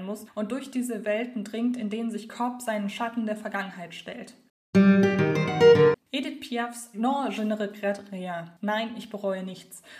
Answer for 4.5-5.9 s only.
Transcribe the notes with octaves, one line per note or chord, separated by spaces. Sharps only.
G3
G4
D#3
C5
F#5
A#4
D3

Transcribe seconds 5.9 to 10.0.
Edith Piafs Non, je ne regrette rien. Nein, ich bereue nichts.